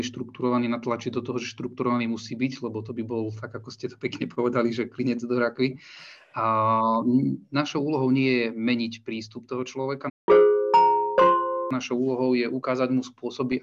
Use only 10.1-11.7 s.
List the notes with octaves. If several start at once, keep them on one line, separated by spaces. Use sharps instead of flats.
F4 G#4 C5
A#5
F4 C5 C6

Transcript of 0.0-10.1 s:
je štrukturovaný, natlačiť do toho, že štrukturovaný musí byť, lebo to by bol, tak ako ste to pekne povedali, že klinec do rakvy. A našou úlohou nie je meniť prístup toho človeka,